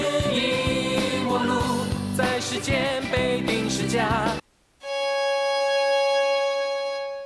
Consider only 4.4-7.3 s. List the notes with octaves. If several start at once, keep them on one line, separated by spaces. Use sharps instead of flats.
C#5 G#5